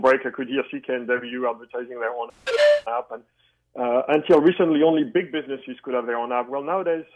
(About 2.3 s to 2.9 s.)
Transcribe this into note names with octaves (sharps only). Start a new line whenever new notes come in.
C5
A#4
D5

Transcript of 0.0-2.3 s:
break, I could hear CKNW advertising their own